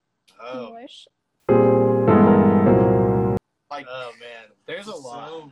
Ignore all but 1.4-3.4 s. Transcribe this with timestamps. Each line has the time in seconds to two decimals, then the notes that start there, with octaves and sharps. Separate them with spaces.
1.49 A#2 G3 C4 G#4
2.08 G2 E3 G#3 B3 A4
2.27 A#4
2.66 C2 A#2 F#3 A#3 C5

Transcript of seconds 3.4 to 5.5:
Like oh man, there's a lot.